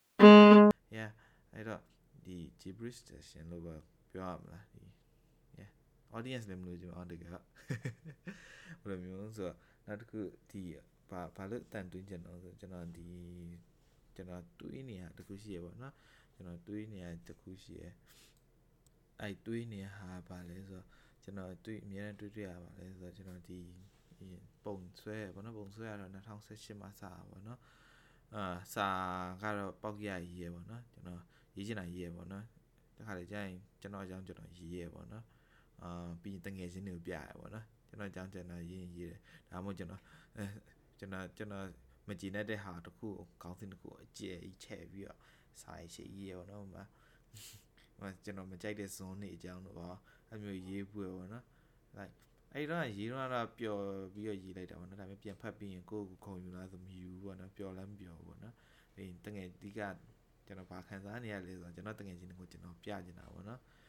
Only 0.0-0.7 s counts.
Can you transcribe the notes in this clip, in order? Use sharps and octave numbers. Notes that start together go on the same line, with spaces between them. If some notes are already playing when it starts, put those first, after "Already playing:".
G#3